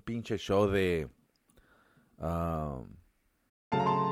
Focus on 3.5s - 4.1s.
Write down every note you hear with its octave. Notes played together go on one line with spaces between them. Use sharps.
C#3 F#3 A3 F5 A5
A#5
A5 C6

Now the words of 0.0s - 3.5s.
pinche show de... ah,